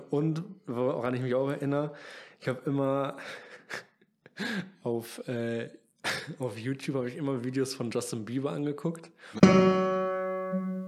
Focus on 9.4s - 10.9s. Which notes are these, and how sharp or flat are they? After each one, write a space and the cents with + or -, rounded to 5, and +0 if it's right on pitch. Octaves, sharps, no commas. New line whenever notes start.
F#3 +20